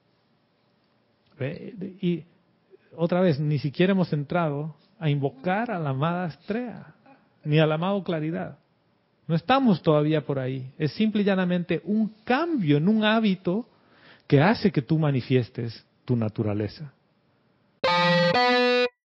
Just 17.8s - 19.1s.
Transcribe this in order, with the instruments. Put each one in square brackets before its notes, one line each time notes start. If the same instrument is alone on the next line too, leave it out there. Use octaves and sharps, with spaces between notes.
[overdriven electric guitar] C5 A5
B4 F#5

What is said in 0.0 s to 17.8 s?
Ve, Y otra vez, ni siquiera hemos entrado a invocar a la amada Astrea, ni al amado Claridad. No estamos todavía por ahí. Es simple y llanamente un cambio en un hábito que hace que tú manifiestes tu naturaleza.